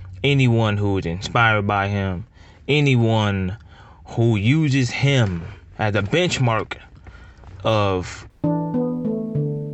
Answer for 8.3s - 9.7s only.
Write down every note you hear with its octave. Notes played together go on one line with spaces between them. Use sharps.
E3 D4
B3
A3
D3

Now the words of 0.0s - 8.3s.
anyone who is inspired by him, anyone who uses him as a benchmark of